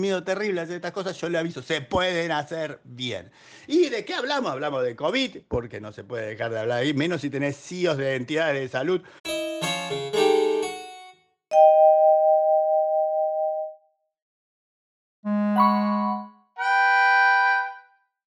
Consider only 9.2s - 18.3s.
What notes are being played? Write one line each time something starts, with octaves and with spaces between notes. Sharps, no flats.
E4 D#5
F3 C#4 C#5 F5
C#3
G#3 A3 D#4 G4
F#4
D#5 G5
G#3
F#5 B5 C#6
B4 G5